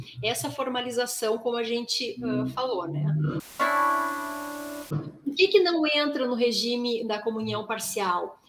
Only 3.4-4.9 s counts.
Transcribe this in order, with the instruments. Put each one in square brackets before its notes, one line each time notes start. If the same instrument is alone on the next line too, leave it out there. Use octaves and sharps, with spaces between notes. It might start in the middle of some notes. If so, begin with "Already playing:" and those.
[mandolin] C#4 D4 E4